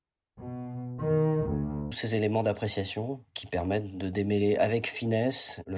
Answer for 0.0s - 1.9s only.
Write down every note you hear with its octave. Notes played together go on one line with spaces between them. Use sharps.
B2
D#3
D2